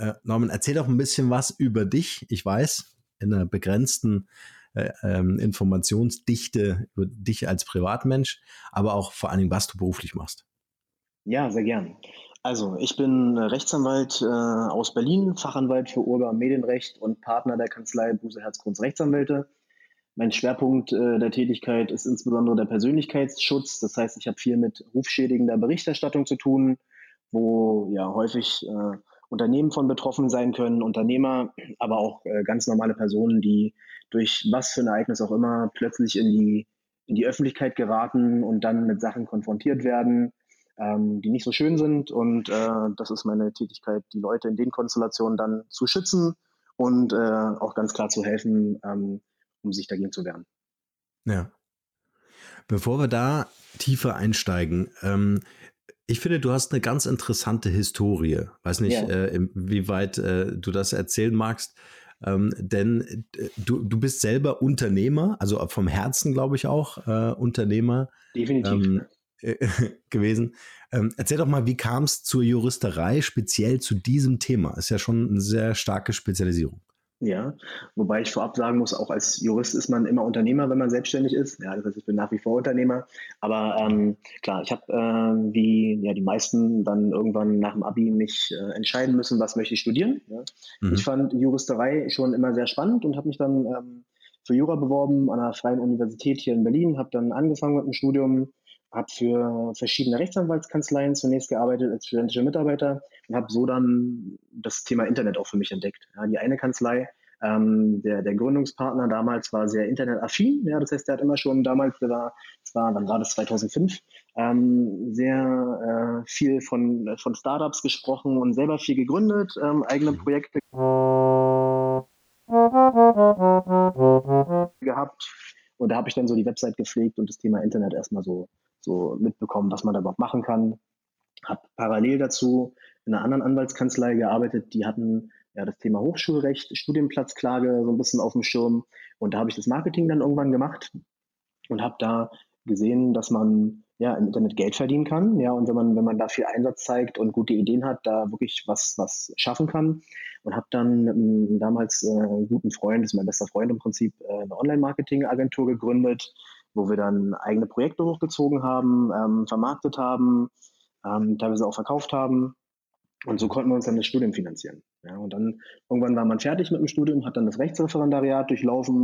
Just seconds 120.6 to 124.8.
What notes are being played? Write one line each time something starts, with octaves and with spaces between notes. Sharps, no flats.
C3
A#3
C4
A#3
G#3
F#3
F#3
C3
C#3
F3